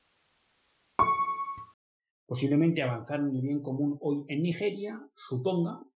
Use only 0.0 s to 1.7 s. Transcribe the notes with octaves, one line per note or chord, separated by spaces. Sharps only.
C#6